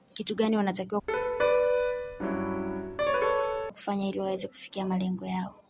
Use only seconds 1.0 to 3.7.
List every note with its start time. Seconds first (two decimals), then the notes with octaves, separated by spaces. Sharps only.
1.08 A4
1.14 B4
1.40 B4 D5
2.20 G2 F#3 C#4 E4
2.99 D5
3.07 C#5
3.14 B4
3.22 A4 C#5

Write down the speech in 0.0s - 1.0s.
kitu gani wanatakiwa